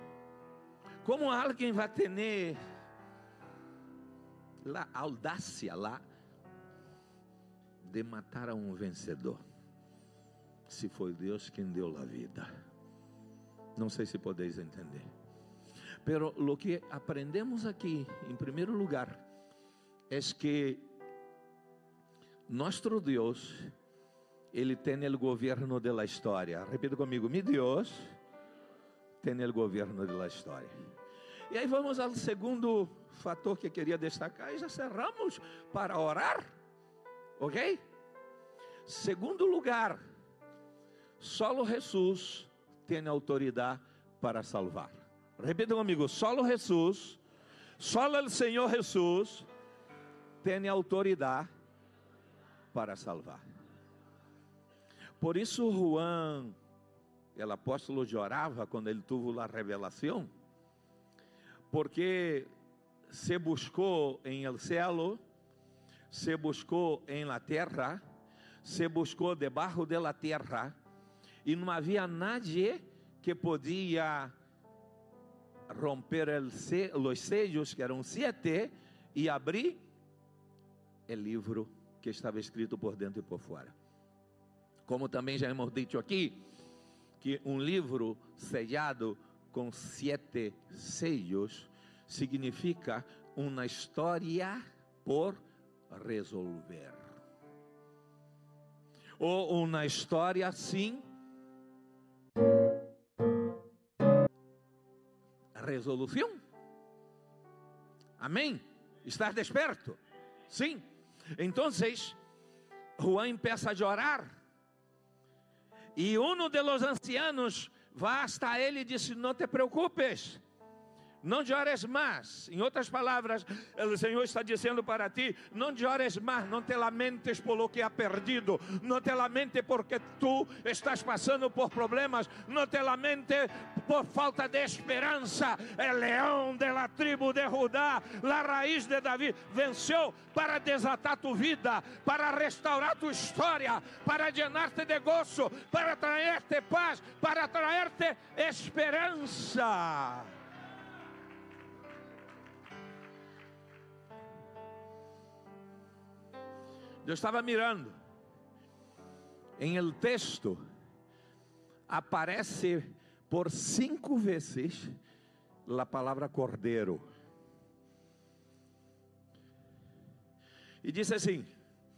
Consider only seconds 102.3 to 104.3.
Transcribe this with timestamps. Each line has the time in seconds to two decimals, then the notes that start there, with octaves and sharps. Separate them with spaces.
102.36 A2 F3 A#3 C#4
103.18 G#2 F3 A#3
104.00 C#3 E3 G#3 B3 D4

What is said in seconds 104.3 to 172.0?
resolução. Amém? Estar desperto? Sim. Então, Juan empieza a chorar. E um dos ancianos vai hasta ele e diz: Não te preocupes não chores mais. Em outras palavras, o Senhor está dizendo para ti: não chores mais, não te lamentes por lo que ha perdido, não te lamentes porque tu estás passando por problemas, não te lamentes por falta de esperança. O leão da tribo de Judá, a raiz de Davi, venceu para desatar tu vida, para restaurar tu história, para llenar-te de gozo, para trazer-te paz, para trazer-te esperança. Eu estava mirando. Em el texto aparece por cinco vezes a palavra cordeiro. E diz assim: